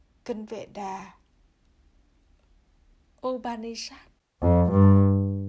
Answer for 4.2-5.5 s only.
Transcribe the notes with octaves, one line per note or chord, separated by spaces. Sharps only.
F2
G2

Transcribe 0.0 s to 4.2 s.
kinh vệ đà Upanishad,